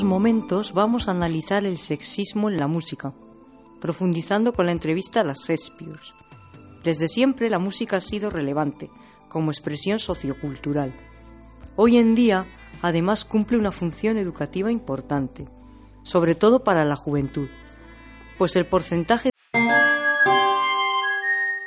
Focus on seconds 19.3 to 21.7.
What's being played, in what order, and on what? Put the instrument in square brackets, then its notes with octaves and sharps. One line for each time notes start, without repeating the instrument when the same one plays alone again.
[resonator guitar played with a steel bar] A#3 [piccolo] C7
[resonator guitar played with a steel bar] D4 [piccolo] G#6
[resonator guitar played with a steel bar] G4 [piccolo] C6
[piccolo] G#6
A#6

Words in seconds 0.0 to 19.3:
momentos vamos a analizar el sexismo en la música, profundizando con la entrevista a las Shakespeare. Desde siempre la música ha sido relevante como expresión sociocultural. Hoy en día, además, cumple una función educativa importante, sobre todo para la juventud, pues el porcentaje